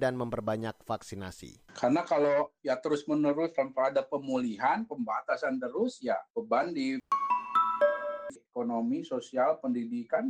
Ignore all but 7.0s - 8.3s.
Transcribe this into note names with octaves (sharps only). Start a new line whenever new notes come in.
C#6
B5
E6
D5